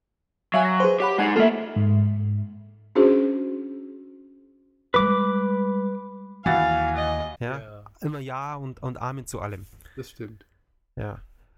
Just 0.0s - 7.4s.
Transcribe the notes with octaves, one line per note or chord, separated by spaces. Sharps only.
F#3 E5 F5 G#5
A#6
G#4 B4 C5
G4 C#5 F#5 B5
G#3 D#4 F#5 G#5
A3 A#3 F4 A4 E5
G#2
C#4 D4 F#4 G#4 C5
G3 G#3 B4 D6
D#2 E3 F#4 F5 G#5 A6
D#5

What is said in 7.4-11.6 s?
Ja, Ja. immer Ja und, und Amen zu allem. Das stimmt. Ja.